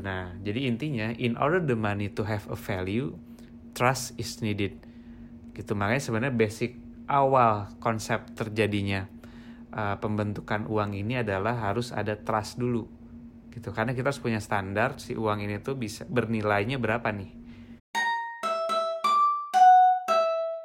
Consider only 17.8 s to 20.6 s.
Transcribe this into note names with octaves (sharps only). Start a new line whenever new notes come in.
A#5
E5
E5
D6
F#5
E5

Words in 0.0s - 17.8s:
Nah jadi intinya in order the money to have a value trust is needed gitu. Makanya sebenarnya basic awal konsep terjadinya uh, pembentukan uang ini adalah harus ada trust dulu. Gitu. Karena kita harus punya standar si uang ini tuh bisa bernilainya berapa nih.